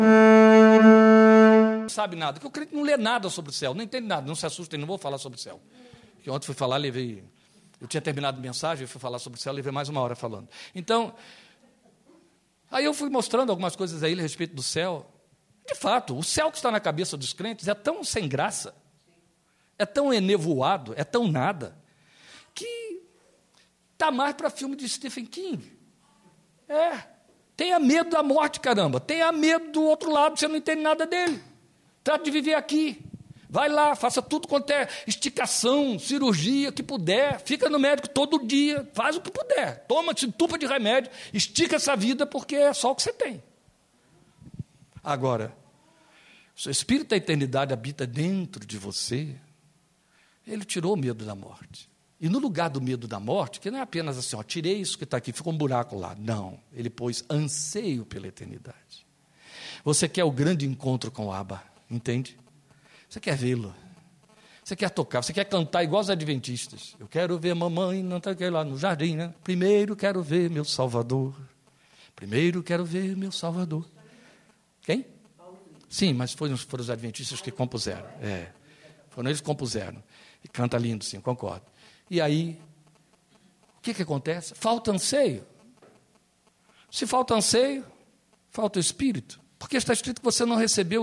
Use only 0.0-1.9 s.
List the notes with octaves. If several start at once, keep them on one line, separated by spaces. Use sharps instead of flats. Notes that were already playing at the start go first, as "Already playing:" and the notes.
Already playing: A3
A3